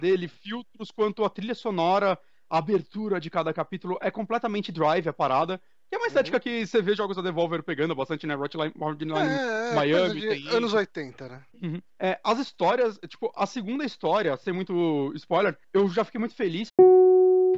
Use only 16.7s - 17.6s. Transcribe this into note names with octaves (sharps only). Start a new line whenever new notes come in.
F#4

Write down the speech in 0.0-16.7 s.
dele, filtros, quanto a trilha sonora, a abertura de cada capítulo é completamente Drive a parada. Que é uma estética uhum. que você vê jogos da Devolver pegando bastante, né? Hotline, Hotline é, é, Miami. Tem anos 80, né? Uhum. É, as histórias, tipo, a segunda história, sem muito spoiler, eu já fiquei muito feliz